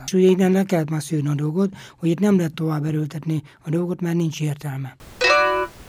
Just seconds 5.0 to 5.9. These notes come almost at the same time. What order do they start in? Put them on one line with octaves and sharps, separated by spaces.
B4 F#4 E4 D5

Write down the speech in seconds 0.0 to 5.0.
És ugye innen le kellett már szűrni a dolgot, hogy itt nem lehet tovább erőltetni a dolgot, mert nincs értelme.